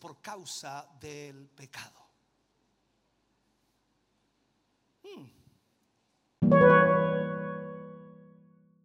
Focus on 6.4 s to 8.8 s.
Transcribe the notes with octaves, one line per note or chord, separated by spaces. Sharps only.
E3 G3 A#3
C#5
B4
C#5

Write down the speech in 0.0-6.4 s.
por causa del pecado. Hmm.